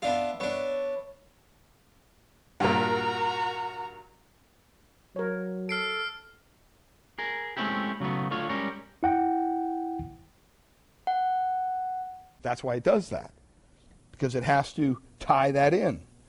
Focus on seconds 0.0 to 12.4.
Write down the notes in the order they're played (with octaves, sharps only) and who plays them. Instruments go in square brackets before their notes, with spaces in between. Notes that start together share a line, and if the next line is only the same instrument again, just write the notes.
[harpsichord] B3 D4 F4 [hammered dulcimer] E5
[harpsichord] B3 D4 [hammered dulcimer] C#5 E5 B5
[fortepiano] G2 A#2 [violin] F#4 A#5 [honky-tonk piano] A#4 F#5
[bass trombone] F#3 [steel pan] A#4 C#5
[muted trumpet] A4 [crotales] F6 C7 D7
[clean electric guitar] G#4 A#4
G#3 A3 C4 C#4 E4 G4
C#3 F#3 A3 B3
D3 A3 F4 C#5
G3 G#3 C#4 A#4 C#5
[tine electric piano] E4 F#5 G5
[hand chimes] F#5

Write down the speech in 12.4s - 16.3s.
That's why it does that, because it has to tie that in.